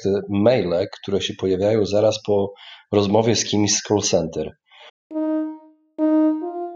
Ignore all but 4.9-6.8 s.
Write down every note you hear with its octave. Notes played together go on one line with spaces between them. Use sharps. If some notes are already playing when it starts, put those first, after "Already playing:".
D#4
D#4
F4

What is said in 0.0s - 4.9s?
te maile, które się pojawiają zaraz po rozmowie z kimś z call center.